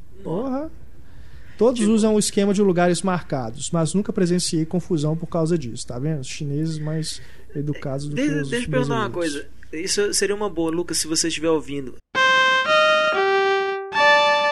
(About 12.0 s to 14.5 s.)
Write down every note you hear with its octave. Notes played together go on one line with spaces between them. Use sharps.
C5
D#5 F6
G4
D5 A5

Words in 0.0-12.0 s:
Porra! Todos tipo... usam o esquema de lugares marcados, mas nunca presenciei confusão por causa disso, tá vendo? Os chineses mais educados do deixa, que os Deixa eu perguntar uma coisa. Isso seria uma boa, Lucas, se você estiver ouvindo.